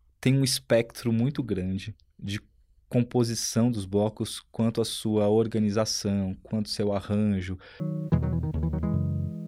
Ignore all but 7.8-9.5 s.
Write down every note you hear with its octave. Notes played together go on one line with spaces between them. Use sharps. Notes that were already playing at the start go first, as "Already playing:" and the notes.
Already playing: D#3 F#3
E2 B2 E3 G#3
D#3 F#3
E3
D#3
D#2 C#3
E3
D#3 F#3
E3 G#3
F#2 C#3